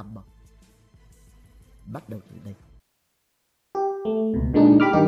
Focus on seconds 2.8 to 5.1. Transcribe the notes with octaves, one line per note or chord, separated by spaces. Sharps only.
G4
A3
C#2 B2
A#2 D3 G#3 D4 D#4
G4 B5 D6 F6
G2 D#3 D#4 G4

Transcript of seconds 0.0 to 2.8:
bờ. Bắt đầu từ đây,